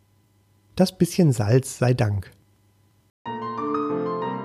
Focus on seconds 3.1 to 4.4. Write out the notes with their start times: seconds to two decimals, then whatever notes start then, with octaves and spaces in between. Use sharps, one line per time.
3.26 A#2 A3 A#5
3.42 C6
3.58 D3 A3 D6
3.74 D#6
3.90 C3 F3 A3
4.06 C6
4.22 C3 G3 A#3 A#5